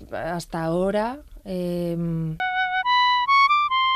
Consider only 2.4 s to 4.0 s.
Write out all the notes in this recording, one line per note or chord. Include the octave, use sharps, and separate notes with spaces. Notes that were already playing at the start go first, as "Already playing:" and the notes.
Already playing: F#5
B5
C#6
D6
C6